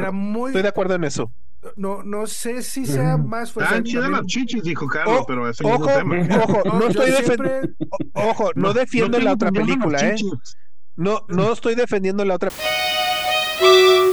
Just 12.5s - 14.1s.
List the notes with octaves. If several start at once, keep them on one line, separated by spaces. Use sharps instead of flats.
D#5 F#5
D#5
F#4 E5 D6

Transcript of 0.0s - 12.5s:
era muy... Estoy de acuerdo en eso. No, no sé si sea más fuerte. Chidas también- las chichis, dijo Carlos, pero ese es ojo, tema. ojo, No, estoy siempre- defendiendo. Ojo, no defiendo la otra película, ¿eh? No, no estoy defendiendo la otra